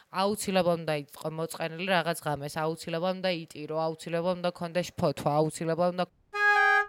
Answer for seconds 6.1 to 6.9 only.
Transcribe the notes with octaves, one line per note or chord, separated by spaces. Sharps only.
G#4 G#5
G5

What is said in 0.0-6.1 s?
აუცილებლად უნდა იყოს მოწყენილი რაღაც ღამეს, აუცილებლად უნდა იტირო, აუცილებლად უნდა კონდეს ფოთვა, აუცილებლად უნდა